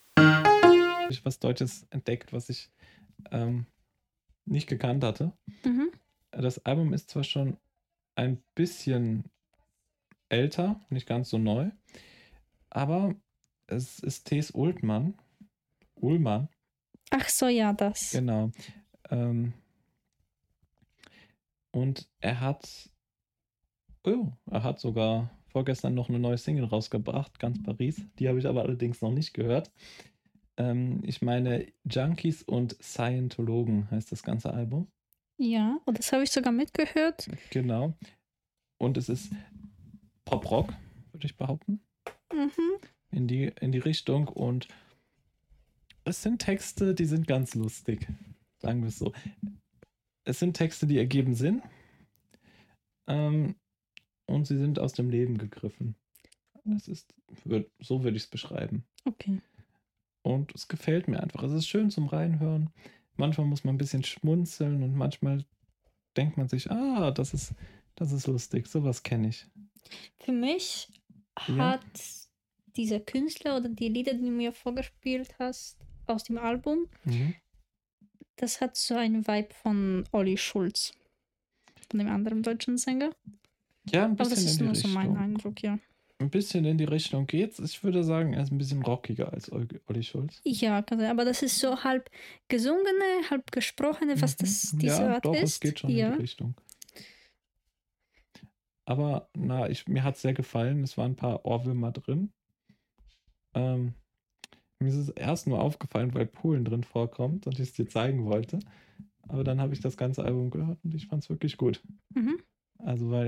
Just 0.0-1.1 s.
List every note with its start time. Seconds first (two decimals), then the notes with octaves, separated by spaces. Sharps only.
0.17 D#3
0.45 G#4
0.63 F4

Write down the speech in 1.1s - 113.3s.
ich was Deutsches entdeckt, was ich ähm, nicht gekannt hatte. Mhm. Das Album ist zwar schon ein bisschen älter, nicht ganz so neu, aber es ist T.S. Ullmann. Ullmann, Ach so, ja, das. genau. Ähm, und er hat, oh, er hat sogar vorgestern noch eine neue Single rausgebracht, ganz Paris. Die habe ich aber allerdings noch nicht gehört. Ähm, ich meine, Junkies und Scientologen heißt das ganze Album. Ja, und das habe ich sogar mitgehört. Genau. Und es ist Pop-Rock, würde ich behaupten, Mhm. in die, in die Richtung. Und es sind Texte, die sind ganz lustig. Sagen wir es so. Es sind Texte, die ergeben Sinn. Ähm, und sie sind aus dem Leben gegriffen. Es ist, so würde ich es beschreiben. Okay. Und es gefällt mir einfach. Es ist schön zum Reinhören. Manchmal muss man ein bisschen schmunzeln und manchmal denkt man sich, ah, das ist, das ist lustig. Sowas kenne ich. Für mich Ja. hat dieser Künstler oder die Lieder, die du mir vorgespielt hast, aus dem Album, Mhm. das hat so einen Vibe von Olli Schulz. Von dem anderen deutschen Sänger. Ja, ein Aber das bisschen ist nur so mein Richtung. Eindruck, ja. Ein bisschen in die Richtung geht's. Ich würde sagen, er ist ein bisschen rockiger als Olli Schulz. Ja, aber das ist so halb gesungene, halb gesprochene, was das Mhm. diese ja, Art doch, ist. es geht schon ja. in die Richtung. Aber na, ich, mir hat es sehr gefallen. Es waren ein paar Ohrwürmer drin. Ähm, mir ist es erst nur aufgefallen, weil Polen drin vorkommt und ich es dir zeigen wollte. Aber dann habe ich das ganze Album gehört und ich fand es wirklich gut. Mhm. Also, weil